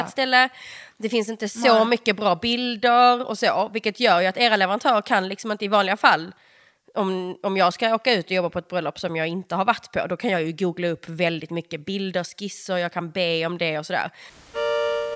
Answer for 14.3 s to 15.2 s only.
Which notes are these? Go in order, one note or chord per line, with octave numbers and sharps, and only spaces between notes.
A#4 D5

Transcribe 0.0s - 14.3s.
ett ställe. Det finns inte så mycket bra bilder och så. Vilket gör ju att era leverantörer kan liksom inte i vanliga fall om, om jag ska åka ut och jobba på ett bröllop som jag inte har varit på, då kan jag ju googla upp väldigt mycket bilder, skisser, jag kan be om det och sådär.